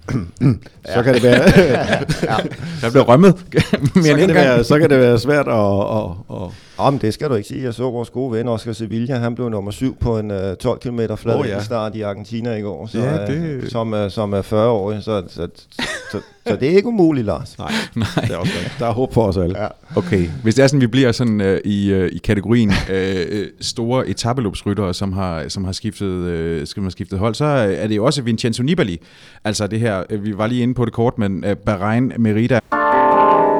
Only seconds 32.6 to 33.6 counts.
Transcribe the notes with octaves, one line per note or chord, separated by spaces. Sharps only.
A3 D4 F4
C3
F3 G#3
E3